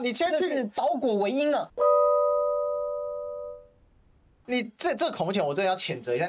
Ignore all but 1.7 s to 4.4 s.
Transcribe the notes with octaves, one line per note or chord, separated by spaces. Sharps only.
B4 D5 B5 D#6